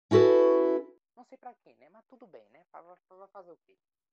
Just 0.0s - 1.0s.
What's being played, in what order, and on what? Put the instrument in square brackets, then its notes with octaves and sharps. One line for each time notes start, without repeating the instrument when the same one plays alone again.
[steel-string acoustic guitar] C#4 E4 F#4 A4 B4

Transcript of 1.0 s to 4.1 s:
Não sei pra quê, né? Mas tudo bem, né? Vai vai fazer o quê?